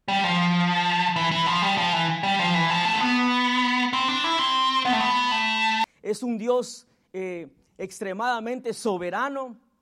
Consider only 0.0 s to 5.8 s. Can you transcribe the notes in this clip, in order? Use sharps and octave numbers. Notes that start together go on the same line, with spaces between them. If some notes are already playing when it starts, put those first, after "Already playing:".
G3
F3
E3
E3
F3
G3
F3
E3
G3
F3
E3
F3
A3
C4
B3
C4
D4
E4
C4
B3
A3
B3
A3